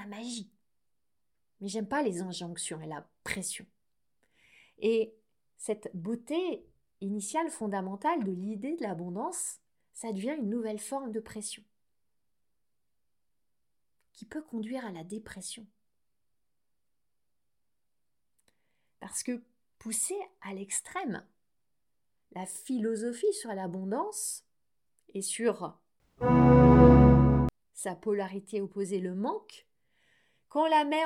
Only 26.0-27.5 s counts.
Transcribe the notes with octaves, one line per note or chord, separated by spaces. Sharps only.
C#2 C#3 E3 B3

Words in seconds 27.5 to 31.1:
sa polarité opposée, le manque, quand on la met